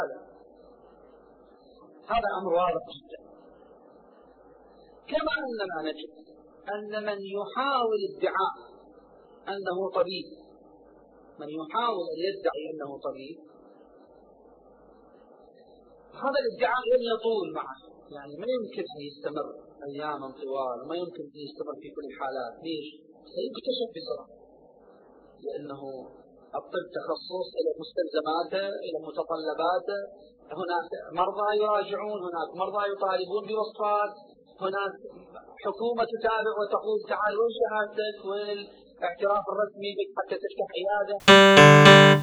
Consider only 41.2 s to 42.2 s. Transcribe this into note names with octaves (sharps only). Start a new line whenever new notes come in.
G3
D3
G3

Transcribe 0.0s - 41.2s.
له هذا أمر واضح جدا. كما أننا نجد أن من يحاول ادعاء أنه طبيب من يحاول أن يدعي أنه طبيب هذا الادعاء لن يطول معه. يعني ما يمكن أن يستمر أياما طوال وما يمكن أن يستمر في كل الحالات. ليش؟ سيكتشف بسرعة. لأنه الطب تخصص إلى مستلزماته إلى متطلباته. هناك مرضى يراجعون هناك مرضى يطالبون بوصفات. هناك حكومة تتابع وتقول تعال وين شهادتك؟ وين الاعتراف الرسمي بك حتى تفتح عيادة